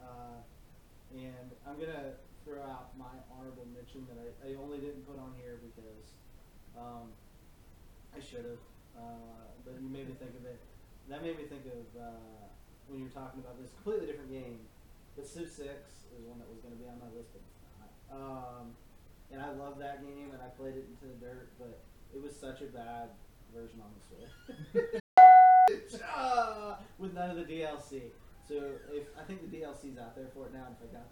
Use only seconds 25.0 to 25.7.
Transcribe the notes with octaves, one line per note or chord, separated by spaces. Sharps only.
F#5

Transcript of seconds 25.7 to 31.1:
Switch Ah, with none of the DLC. So if I think the DLC's out there for it now, and if I got